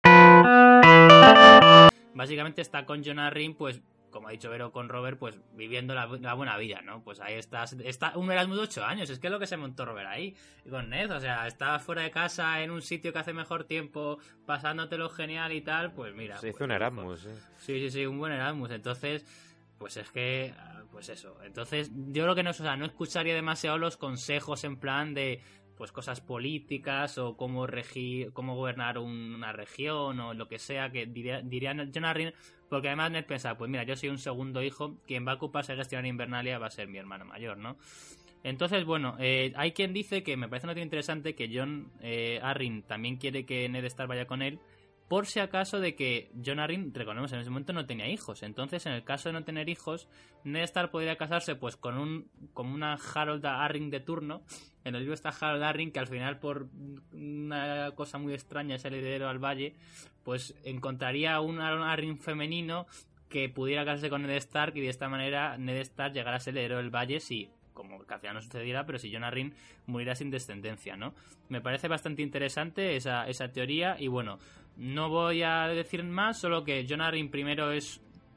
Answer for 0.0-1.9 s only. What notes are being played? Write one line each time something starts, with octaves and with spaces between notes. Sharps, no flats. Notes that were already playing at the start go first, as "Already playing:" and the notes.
F3 B4
B3
E3 B4
D5
A3 C4
D5
E3 D5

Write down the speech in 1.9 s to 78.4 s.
básicamente está con Jon Arryn, pues como ha dicho Vero con Robert, pues viviendo la, la buena vida, ¿no? Pues ahí estás, está un Erasmus de 8 años, es que es lo que se montó Robert ahí, y con Ned, o sea, está fuera de casa en un sitio que hace mejor tiempo, pasándotelo genial y tal, pues mira. Se hizo pues, un Erasmus, ¿eh? Sí, sí, sí, un buen Erasmus. Entonces, pues es que, ah, pues eso. Entonces, yo creo que no, o sea, no escucharía demasiado los consejos en plan de, pues cosas políticas o cómo regir, cómo gobernar un- una región o lo que sea que diría, diría John Arryn, porque además Ned piensa, pues mira, yo soy un segundo hijo, quien va a ocuparse de gestionar Invernalia va a ser mi hermano mayor, ¿no? Entonces, bueno, eh, hay quien dice que me parece una interesante que John eh, Arryn también quiere que Ned Stark vaya con él, por si acaso de que John Arryn, recordemos, en ese momento no tenía hijos. Entonces, en el caso de no tener hijos, Ned Stark podría casarse pues con un como una Harold Arryn de turno. En el libro está Harold Arryn, que al final, por una cosa muy extraña, es el heredero al valle, pues encontraría un Arryn femenino que pudiera casarse con Ned Stark y de esta manera Ned Stark llegara a ser el heredero del valle si como que al no sucediera, pero si Jon Arryn muriera sin descendencia, ¿no? Me parece bastante interesante esa, esa teoría y bueno, no voy a decir más, solo que Jon Arryn primero es